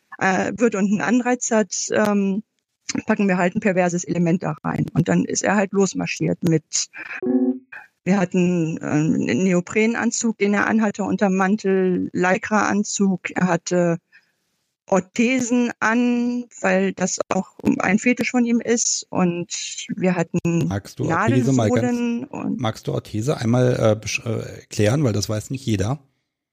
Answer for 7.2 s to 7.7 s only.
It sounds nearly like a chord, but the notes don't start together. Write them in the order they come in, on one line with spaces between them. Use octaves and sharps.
F#4 B3 C4